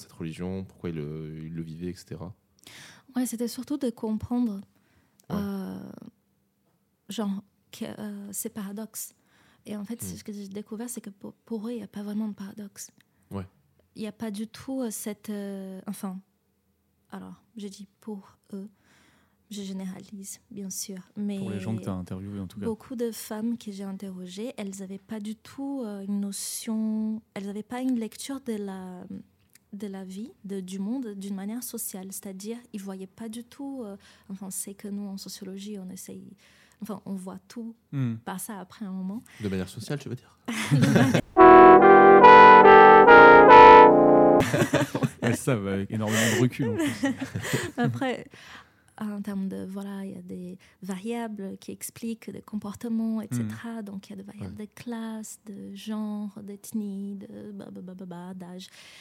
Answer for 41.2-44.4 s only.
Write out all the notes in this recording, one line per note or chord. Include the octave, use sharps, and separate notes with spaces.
D#3 G3 B3 E4 F#4
F4 G4
A4 B4
G4 A4
D3 F3 G#3 C4 G#4 A#4
A4 B4